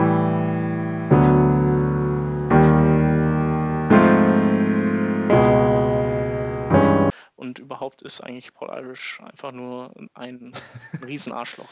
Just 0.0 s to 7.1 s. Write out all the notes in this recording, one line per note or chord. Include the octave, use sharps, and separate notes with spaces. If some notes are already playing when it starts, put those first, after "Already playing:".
Already playing: A2 E3 G3
D2 D3 F#3 B3
D#2 D#3 G3 A#3
G#2 F3 A3 C4 F4
C#2 B2 G#3
G2 E3 G#3 C#4